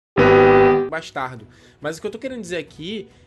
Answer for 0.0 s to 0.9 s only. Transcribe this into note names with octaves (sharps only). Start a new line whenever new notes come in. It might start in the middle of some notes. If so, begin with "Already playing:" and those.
G#1 B3 G4